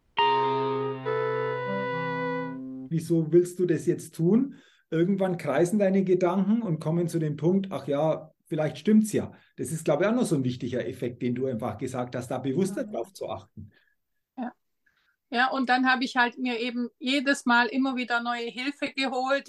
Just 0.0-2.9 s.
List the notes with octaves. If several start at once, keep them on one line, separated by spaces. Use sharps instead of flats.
C3 G#4 A#5 C6
A4 B4
G3
E3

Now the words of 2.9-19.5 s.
wieso willst du das jetzt tun? Irgendwann kreisen deine Gedanken und kommen zu dem Punkt, ach ja, vielleicht stimmt's ja. Das ist, glaube ich, auch noch so ein wichtiger Effekt, den du einfach gesagt hast, da bewusster ja. drauf zu achten. Ja. Ja, und dann habe ich halt mir eben jedes Mal immer wieder neue Hilfe geholt.